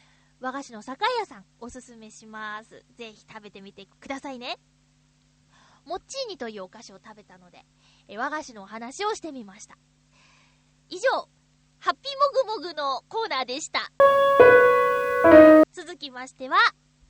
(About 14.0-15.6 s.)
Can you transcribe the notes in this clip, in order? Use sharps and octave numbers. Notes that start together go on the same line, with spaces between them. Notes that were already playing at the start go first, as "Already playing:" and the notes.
Already playing: C#5
B4
E4
D#4